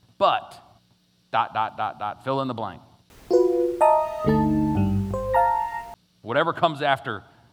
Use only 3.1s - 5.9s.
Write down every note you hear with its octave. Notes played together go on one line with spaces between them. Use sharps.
F4 F#4 B4
D#5 E5 A5 A#5 D#6
G1 D2 D3 A3 D#4 A5
G#1 G2 G3
G#1 C5
F5 A5 A#5 A#6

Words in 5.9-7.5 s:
Whatever comes after